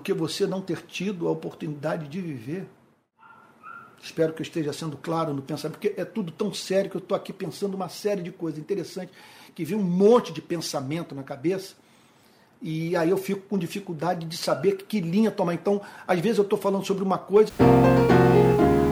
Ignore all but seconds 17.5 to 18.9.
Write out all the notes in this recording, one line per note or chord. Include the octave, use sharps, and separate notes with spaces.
C2 C3 F3 A#3 A#4
C5
A#4
C2 C3 F3 A#3 F#4
G#4
D#2 C#3 G#3 F4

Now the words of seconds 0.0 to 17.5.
que você não ter tido a oportunidade de viver. Espero que eu esteja sendo claro no pensamento, porque é tudo tão sério que eu estou aqui pensando uma série de coisas interessantes, que vem um monte de pensamento na cabeça, e aí eu fico com dificuldade de saber que linha tomar. Então, às vezes eu estou falando sobre uma coisa